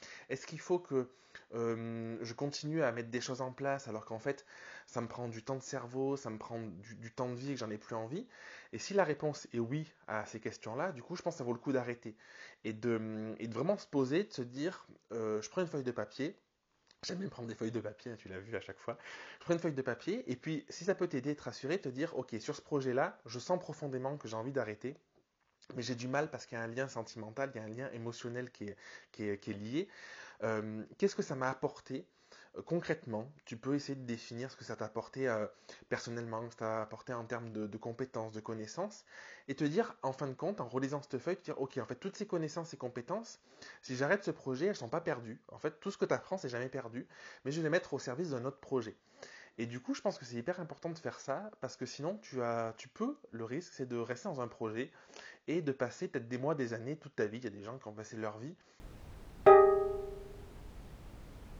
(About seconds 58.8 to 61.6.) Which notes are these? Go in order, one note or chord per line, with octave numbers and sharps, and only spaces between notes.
G4 G#4 D#5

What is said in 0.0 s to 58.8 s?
Est-ce qu'il faut que euh, je continue à mettre des choses en place alors qu'en fait ça me prend du temps de cerveau ça me prend du, temps de vie et que j'en ai plus envie? Et si la réponse est oui à ces questions là du coup je pense que ça vaut le coup d'arrêter et de, et de vraiment se poser de se dire euh, je prends une feuille de papier J'aime bien prendre des feuilles de papier, tu l'as vu à chaque fois. Je prends une feuille de papier et puis si ça peut t'aider, te rassurer, te dire ok sur ce projet-là, je sens profondément que j'ai envie d'arrêter, mais j'ai du mal parce qu'il y a un lien sentimental, il y a un lien émotionnel qui est, qui est, lié. Euh, Qu'est-ce que ça m'a apporté? Concrètement, tu peux essayer de définir ce que ça t'a apporté euh, personnellement, ce que ça t'a apporté en termes de, compétences, de connaissances, et te dire, en fin de compte, en relisant cette feuille, te dire, ok, en fait, toutes ces connaissances et compétences, si j'arrête ce projet, elles sont pas perdues. En fait, tout ce que tu apprends, c'est jamais perdu, mais je vais les mettre au service d'un autre projet. Et du coup, je pense que c'est hyper important de faire ça parce que sinon, tu as, tu peux, le risque, c'est de rester dans un projet et de passer peut-être des mois, des années, toute ta vie. Il y a des gens qui ont passé leur vie